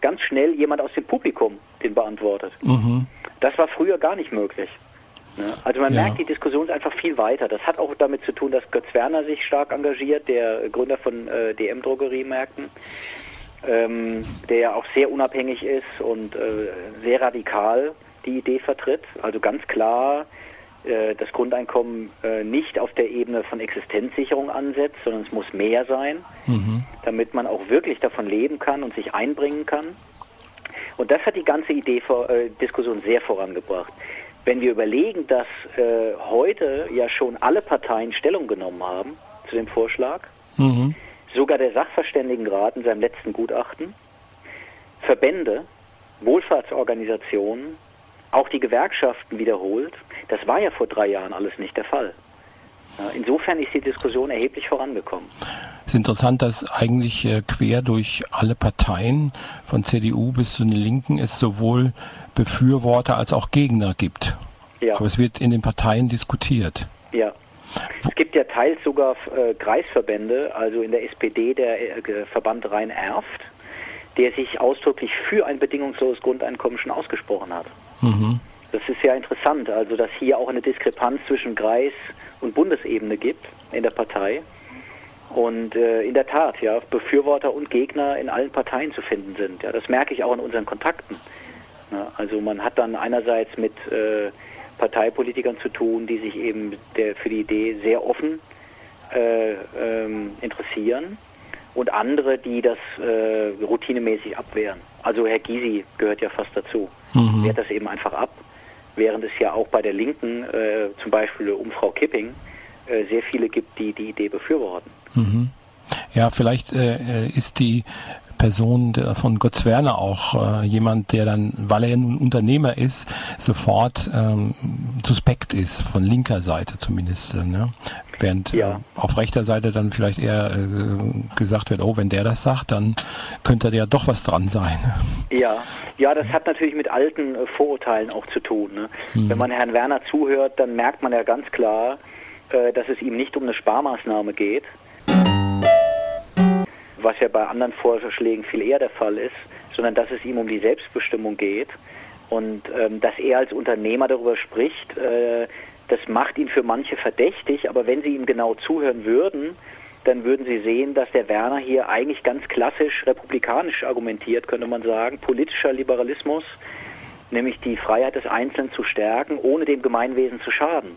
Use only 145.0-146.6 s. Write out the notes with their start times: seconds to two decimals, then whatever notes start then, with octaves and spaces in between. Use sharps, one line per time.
145.08 F#3 G3 B3 C#4
145.25 G2 A#5
145.62 D5 E5
146.37 F#3 G4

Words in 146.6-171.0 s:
was ja bei anderen Vorschlägen viel eher der Fall ist, sondern dass es ihm um die Selbstbestimmung geht und ähm, dass er als Unternehmer darüber spricht, äh, das macht ihn für manche verdächtig, aber wenn Sie ihm genau zuhören würden, dann würden Sie sehen, dass der Werner hier eigentlich ganz klassisch republikanisch argumentiert, könnte man sagen, politischer Liberalismus, nämlich die Freiheit des Einzelnen zu stärken, ohne dem Gemeinwesen zu schaden.